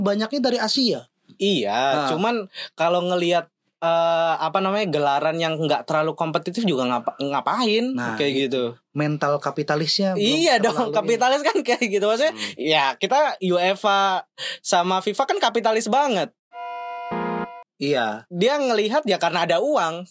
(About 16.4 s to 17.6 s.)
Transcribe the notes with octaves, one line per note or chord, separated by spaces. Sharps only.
B4 F5
F3 G#3 A#3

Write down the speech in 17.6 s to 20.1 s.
Iya, Dia ngelihat ya karena ada uang.